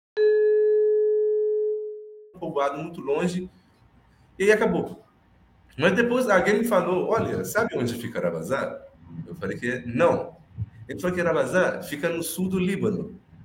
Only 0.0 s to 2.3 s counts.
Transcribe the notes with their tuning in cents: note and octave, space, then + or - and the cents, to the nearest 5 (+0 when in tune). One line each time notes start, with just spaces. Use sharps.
G#4 +40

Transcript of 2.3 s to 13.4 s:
povoado muito longe, e aí acabou. Mas depois alguém me falou: Olha, sabe onde fica Rabazá? Eu falei que não. Ele falou que Rabazá fica no sul do Líbano.